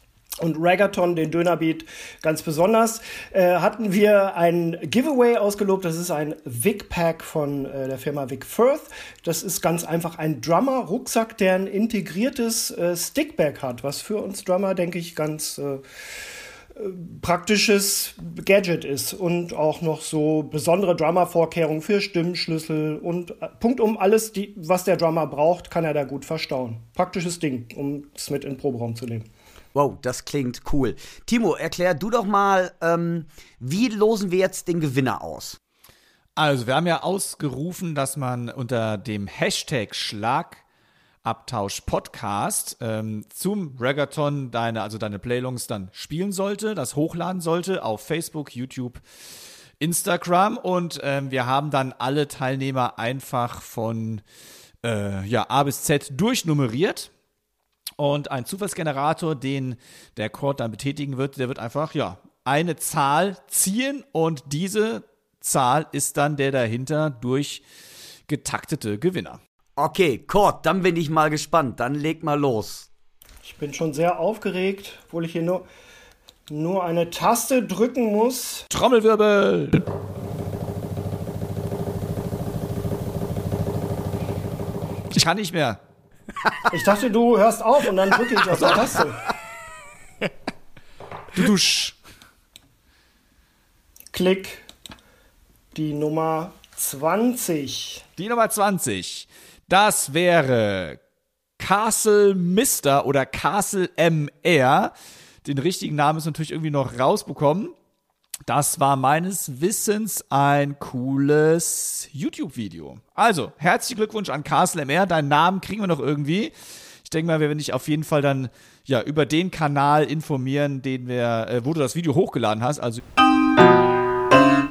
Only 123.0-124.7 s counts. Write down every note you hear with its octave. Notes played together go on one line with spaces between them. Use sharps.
C4 D#4 G5 D#6
B2 F3 F#4 B5
C#3 D4 E4 C5 F5 E7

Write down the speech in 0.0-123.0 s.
und Ragaton, den Dönerbeat, ganz besonders, äh, hatten wir ein Giveaway ausgelobt. Das ist ein Vic Pack von äh, der Firma Vic Firth. Das ist ganz einfach ein Drummer-Rucksack, der ein integriertes äh, Stickbag hat, was für uns Drummer, denke ich, ganz äh, praktisches Gadget ist und auch noch so besondere Drummer-Vorkehrungen für Stimmschlüssel und äh, Punkt um alles, die, was der Drummer braucht, kann er da gut verstauen. Praktisches Ding, um es mit in den Proberaum zu nehmen. Wow, das klingt cool. Timo, erklär du doch mal, ähm, wie losen wir jetzt den Gewinner aus? Also, wir haben ja ausgerufen, dass man unter dem Hashtag Schlagabtausch Podcast ähm, zum Reggaeton deine, also deine Playlongs dann spielen sollte, das hochladen sollte auf Facebook, YouTube, Instagram und ähm, wir haben dann alle Teilnehmer einfach von äh, ja, A bis Z durchnummeriert und ein Zufallsgenerator, den der Cord dann betätigen wird, der wird einfach, ja, eine Zahl ziehen und diese Zahl ist dann der dahinter durch getaktete Gewinner. Okay, Cord, dann bin ich mal gespannt. Dann leg mal los. Ich bin schon sehr aufgeregt, obwohl ich hier nur, nur eine Taste drücken muss. Trommelwirbel! Ich kann nicht mehr. Ich dachte, du hörst auf und dann drücke ich auf die Taste. Du dusch. Klick. Die Nummer 20. Die Nummer 20. Das wäre Castle Mister oder Castle MR. Den richtigen Namen ist natürlich irgendwie noch rausbekommen. Das war meines Wissens ein cooles YouTube-Video. Also, herzlichen Glückwunsch an Castle MR. Deinen Namen kriegen wir noch irgendwie. Ich denke mal, wir werden dich auf jeden Fall dann ja über den Kanal informieren, den wir, äh, wo du das Video hochgeladen hast, also